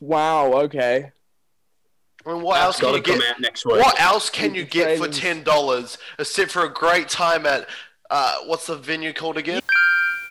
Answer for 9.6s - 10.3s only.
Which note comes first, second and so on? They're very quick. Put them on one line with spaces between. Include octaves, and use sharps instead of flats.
G6 D7 F6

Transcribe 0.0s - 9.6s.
Wow. Okay. I mean, what That's else can you get? next week. What else can you get for ten dollars except for a great time at uh, what's the venue called again?